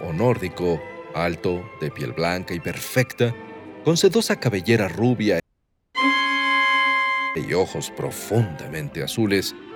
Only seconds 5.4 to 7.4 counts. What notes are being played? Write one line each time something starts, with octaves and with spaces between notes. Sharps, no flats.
C#4 C6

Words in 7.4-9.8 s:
y ojos profundamente azules,